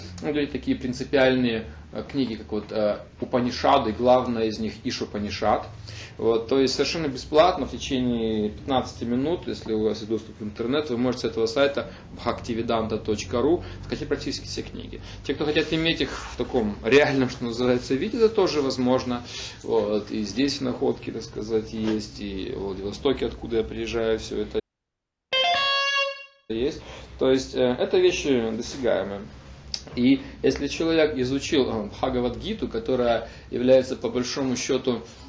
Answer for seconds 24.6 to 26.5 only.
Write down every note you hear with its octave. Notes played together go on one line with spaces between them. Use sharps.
C5
F5
C#5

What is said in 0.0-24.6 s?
найдете такие принципиальные книги, как вот э, Упанишады, главная из них Ишупанишад. Вот, то есть совершенно бесплатно в течение 15 минут, если у вас есть доступ в интернет, вы можете с этого сайта bhaktivedanta.ru скачать практически все книги. Те, кто хотят иметь их в таком реальном, что называется, виде, это тоже возможно. Вот, и здесь находки, так сказать, есть, и в Владивостоке, откуда я приезжаю, все это